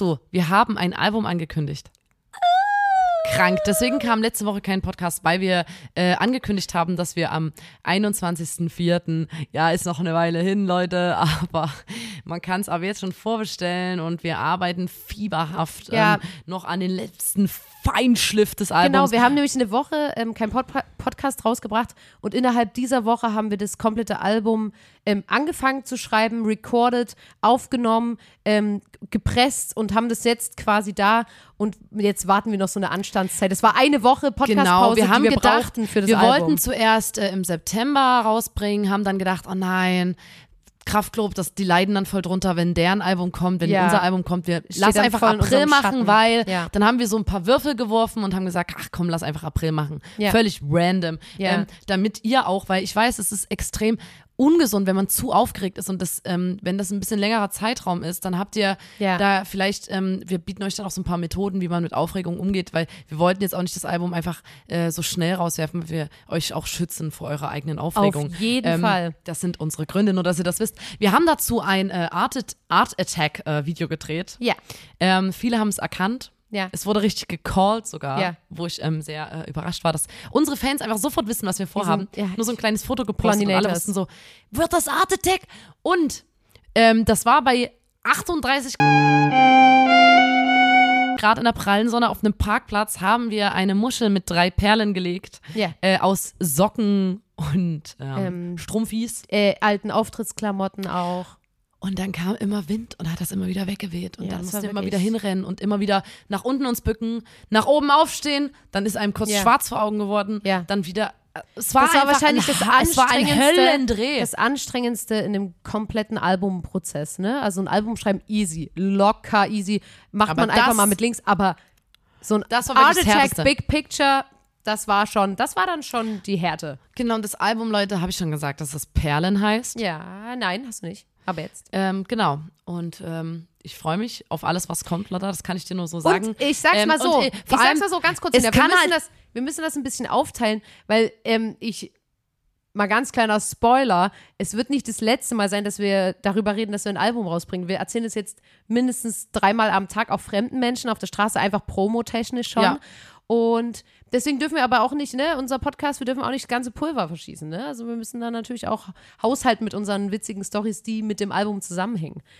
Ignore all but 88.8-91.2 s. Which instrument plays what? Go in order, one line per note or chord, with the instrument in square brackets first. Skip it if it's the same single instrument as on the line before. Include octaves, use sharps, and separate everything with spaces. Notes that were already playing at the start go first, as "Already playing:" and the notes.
Already playing: [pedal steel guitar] D3 D4 [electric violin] G#5
[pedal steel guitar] C4 [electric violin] G5
[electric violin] F5
F#5
F#5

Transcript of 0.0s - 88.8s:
du? Wir haben ein Album angekündigt. Krank. Deswegen kam letzte Woche kein Podcast, weil wir äh, angekündigt haben, dass wir am 21.04., ja, ist noch eine Weile hin, Leute, aber man kann es aber jetzt schon vorbestellen und wir arbeiten fieberhaft Ja. ähm, noch an den letzten Feinschliff des Albums. Genau, wir haben nämlich eine Woche ähm, keinen Pod Podcast rausgebracht und innerhalb dieser Woche haben wir das komplette Album ähm, angefangen zu schreiben, recorded, aufgenommen, ähm, gepresst und haben das jetzt quasi da und jetzt warten wir noch so eine Anstandszeit. Es war eine Woche Podcastpause, Genau, wir haben die wir gedacht, brauchten für das wir Album. wollten zuerst äh, im September rausbringen, haben dann gedacht, oh nein, Kraftklub, das, die leiden dann voll drunter, wenn deren Album kommt, wenn Ja. unser Album kommt. Wir Steht lass einfach April machen, Schatten. weil Ja. dann haben wir so ein paar Würfel geworfen und haben gesagt, ach komm, lass einfach April machen. Ja. Völlig random. Ähm, damit ihr auch, weil ich weiß, es ist extrem ungesund, wenn man zu aufgeregt ist und das, ähm, wenn das ein bisschen längerer Zeitraum ist, dann habt ihr Ja. da vielleicht, ähm, wir bieten euch dann auch so ein paar Methoden, wie man mit Aufregung umgeht, weil wir wollten jetzt auch nicht das Album einfach äh, so schnell rauswerfen, weil wir euch auch schützen vor eurer eigenen Aufregung. Auf jeden ähm, Fall. Das sind unsere Gründe, nur dass ihr das wisst. Wir haben dazu ein äh, Art, Art Attack äh, Video gedreht. Ja, Ähm, viele haben es erkannt. Ja. Es wurde richtig gecallt sogar, Ja. wo ich ähm, sehr äh, überrascht war, dass unsere Fans einfach sofort wissen, was wir vorhaben. ja. Nur so ein kleines Foto gepostet und alle wussten so, wird das Art Attack? Und ähm, das war bei 38